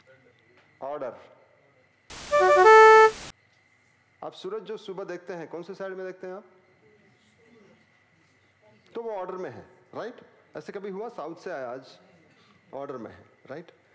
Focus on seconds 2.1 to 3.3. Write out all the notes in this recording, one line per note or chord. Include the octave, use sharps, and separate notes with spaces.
D5
F#4
D5
F#4
A4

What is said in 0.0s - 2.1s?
ऑर्डर